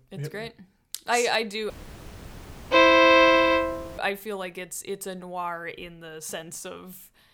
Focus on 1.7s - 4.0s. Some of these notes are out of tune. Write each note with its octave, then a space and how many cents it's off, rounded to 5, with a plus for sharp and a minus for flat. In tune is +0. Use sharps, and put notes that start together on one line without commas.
E4 +0 C5 +0